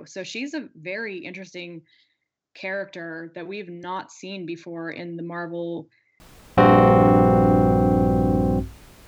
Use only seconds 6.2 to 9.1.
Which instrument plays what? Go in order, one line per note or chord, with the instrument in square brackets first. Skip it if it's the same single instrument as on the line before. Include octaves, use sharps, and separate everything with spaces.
[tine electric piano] A#1 G2 C4 F#4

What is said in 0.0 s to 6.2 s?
So she's a very interesting character that we've not seen before in the Marvel